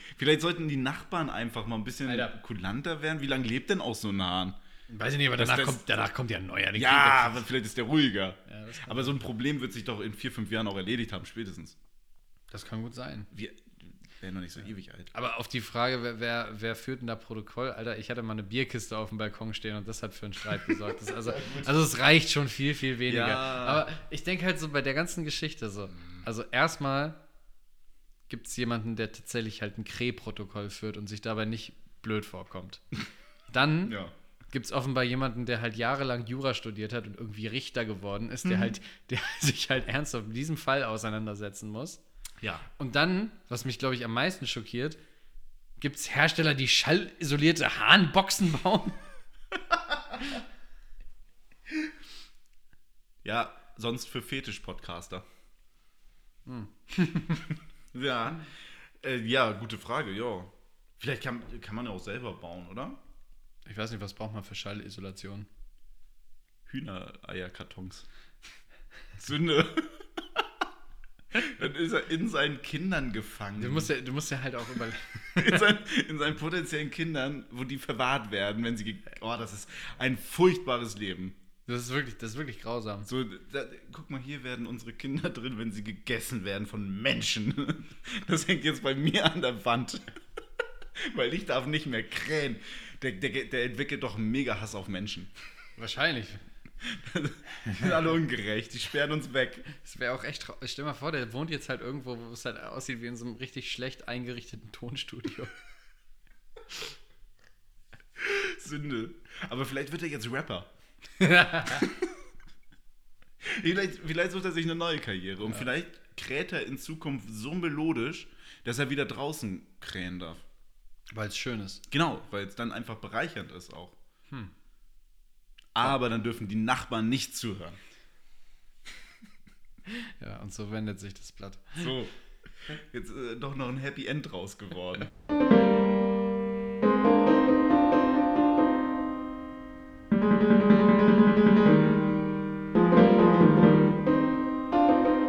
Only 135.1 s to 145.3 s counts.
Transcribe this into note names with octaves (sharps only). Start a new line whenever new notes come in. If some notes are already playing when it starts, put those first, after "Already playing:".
D4
C4
G3 A#3
G#3 C4
A#3 D4
C4 D#4
C4 D#4
D4 F4
C4 D#4
D4 F4
D4 F4
C4 D#4
G3
G#3
G3
G#3
G3
G#3
G3
G#3
G3
G#3
G3
G#3
G3
G#3
G3
G#3
D#3 G3
F3 G#3
C4
G3 A#3
F3 G#3
F3
D#3 G3
F3
D#3 G3
C4 D#4
D4 F4
C4 D#4
C4 D#4